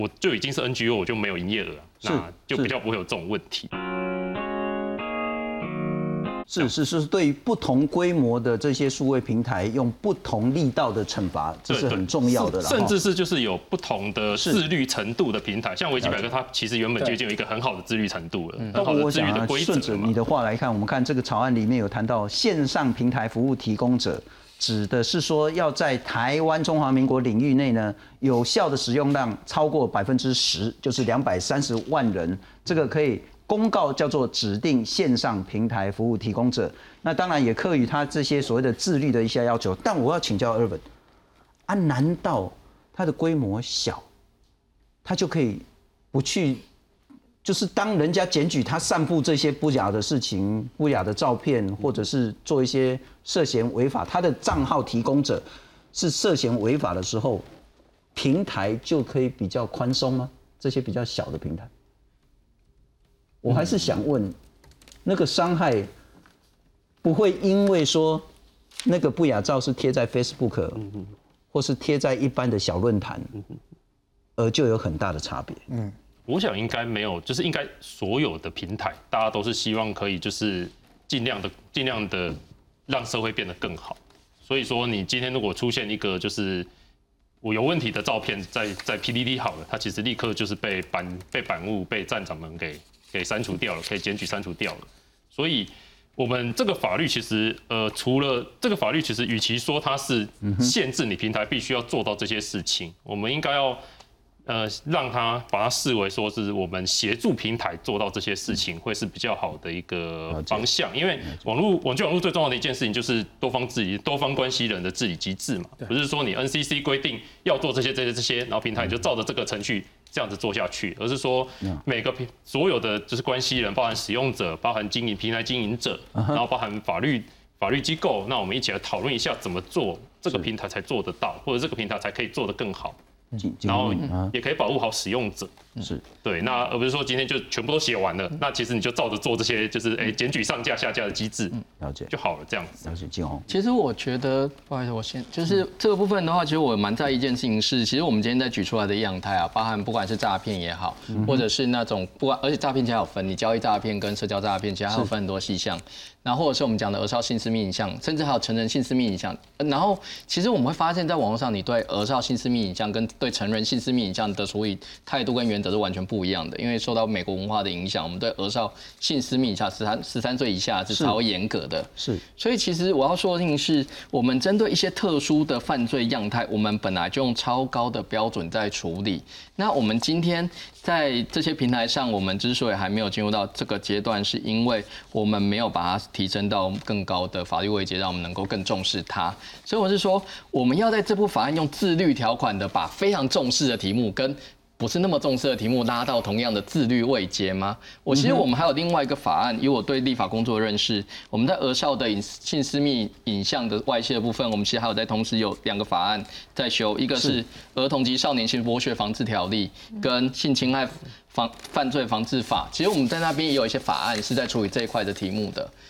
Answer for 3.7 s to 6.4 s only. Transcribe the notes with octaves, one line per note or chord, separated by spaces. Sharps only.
F#3 C#4 F4 A#4
G#3 C#4 F#4 C#5
A#3 D#4 G#4 C#5
D#3 F#3 A#3
G#3 C4 F4